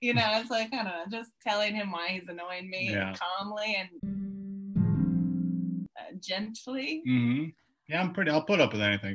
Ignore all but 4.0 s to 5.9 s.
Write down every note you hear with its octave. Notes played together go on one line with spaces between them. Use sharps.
G3
A2 D#3 F3 G#3
F3 G3 C4 D4